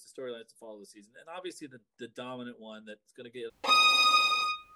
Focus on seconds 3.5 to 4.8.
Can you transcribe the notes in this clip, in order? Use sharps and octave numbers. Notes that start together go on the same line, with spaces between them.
D#6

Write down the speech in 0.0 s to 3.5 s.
the storylines to follow the season, and obviously the the dominant one that's going to get